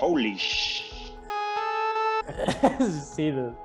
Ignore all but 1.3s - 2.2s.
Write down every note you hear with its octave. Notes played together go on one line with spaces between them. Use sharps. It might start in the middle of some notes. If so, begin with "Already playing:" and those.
Already playing: G#4
A4
A4